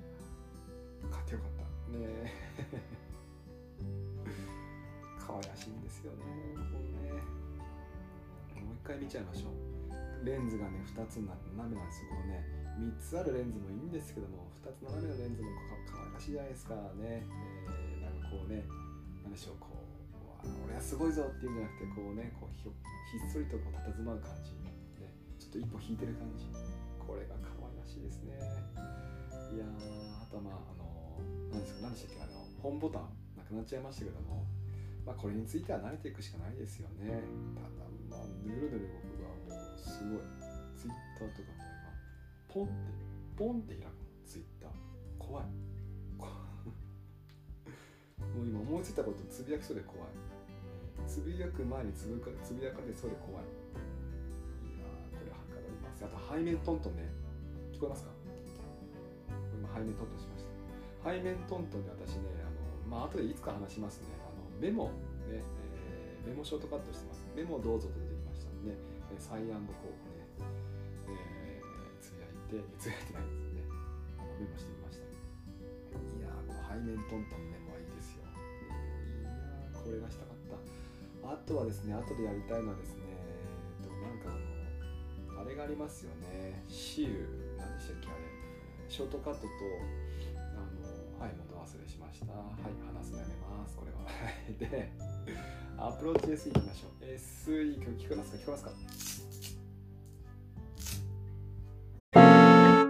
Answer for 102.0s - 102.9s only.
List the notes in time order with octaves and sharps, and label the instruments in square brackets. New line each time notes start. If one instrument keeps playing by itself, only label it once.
[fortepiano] C3 A#4 F5 [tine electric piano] F3 A#3 [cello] C#4 [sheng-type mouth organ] A4